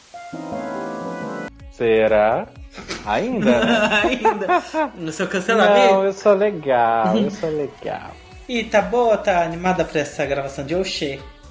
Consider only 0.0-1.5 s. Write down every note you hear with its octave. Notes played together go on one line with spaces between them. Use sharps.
F5
E3 C4 C#4 D#4 E4 D#5
A3 B3 E4 B4 C#5 F5
G4
F3 C#4 B4
D3 G3 A3 A4 B4 C5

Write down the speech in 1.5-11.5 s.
Será? Ainda? Né? Ainda. No seu cancelamento? Não, eu sou legal, eu sou legal. E tá boa, tá animada pra essa gravação de Oxê?